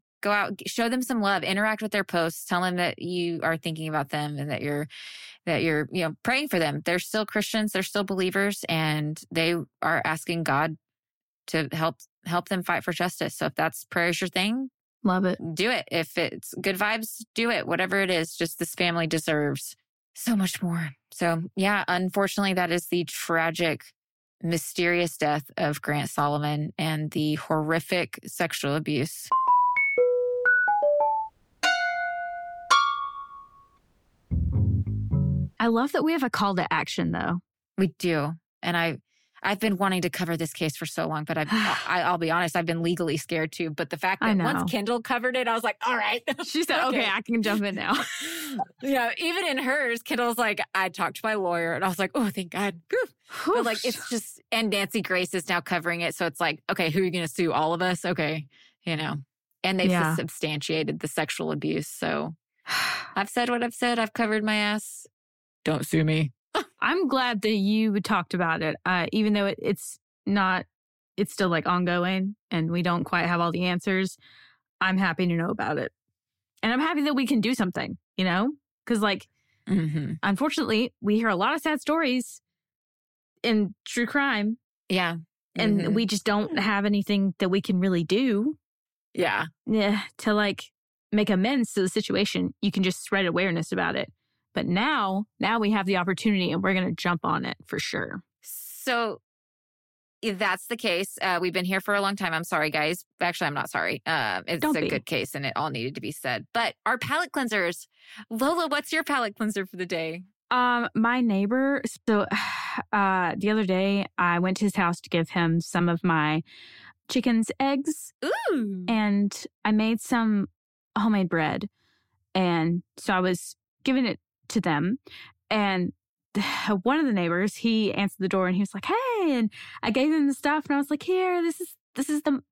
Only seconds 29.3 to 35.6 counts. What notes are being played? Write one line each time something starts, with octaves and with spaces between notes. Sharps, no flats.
C6
B5
C#7
B4
F#6
G#5
D5
A5
F5 F#5
C#6 D6 F6
B1 E2
F2 G#2 C3
G#1
E2 C#3 F#3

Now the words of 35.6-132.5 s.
I love that we have a call to action though. We do. And I, I've been wanting to cover this case for so long, but I've, I, I'll be honest, I've been legally scared too. But the fact that once Kendall covered it, I was like, all right. She said, okay, I can jump in now. yeah, even in hers, Kendall's like, I talked to my lawyer and I was like, oh, thank God. But like, it's just, and Nancy Grace is now covering it. So it's like, okay, who are you going to sue? All of us? Okay. You know, and they've Yeah. substantiated the sexual abuse. So I've said what I've said. I've covered my ass. Don't sue me. I'm glad that you talked about it, uh, even though it, it's not, it's still like ongoing and we don't quite have all the answers. I'm happy to know about it. And I'm happy that we can do something, you know? Because, like, Mm-hmm. unfortunately, we hear a lot of sad stories in true crime, Yeah. and Mhm. we just don't have anything that we can really do yeah. yeah, to like make amends to the situation. You can just spread awareness about it. But now, now we have the opportunity and we're going to jump on it for sure. So if that's the case, uh, we've been here for a long time. I'm sorry, guys. Actually, I'm not sorry. Uh, it's Don't a be. good case and it all needed to be said. But our palate cleansers, Lola, what's your palate cleanser for the day? Um, my neighbor, so uh, the other day I went to his house to give him some of my chicken's eggs Ooh. and I made some homemade bread. And so I was giving it to them. And one of the neighbors, he answered the door and he was like, Hey, and I gave him the stuff and I was like, here, this is, this is the,